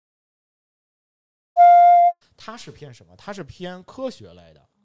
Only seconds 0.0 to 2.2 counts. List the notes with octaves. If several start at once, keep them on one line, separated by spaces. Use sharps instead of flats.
F5